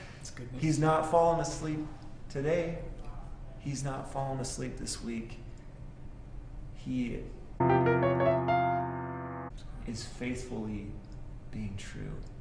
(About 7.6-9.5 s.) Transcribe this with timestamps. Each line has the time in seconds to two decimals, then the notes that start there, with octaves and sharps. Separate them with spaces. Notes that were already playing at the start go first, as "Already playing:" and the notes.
Already playing: E2 C3 F3
7.70 G4
7.86 A#4
8.03 C#5
8.20 C#5
8.26 E5
8.48 F5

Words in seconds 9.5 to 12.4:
is faithfully being true